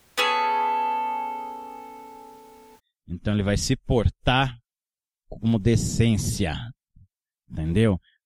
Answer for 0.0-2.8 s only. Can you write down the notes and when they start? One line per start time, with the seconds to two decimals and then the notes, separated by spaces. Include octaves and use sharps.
0.18 B3 C#4 G#4 A4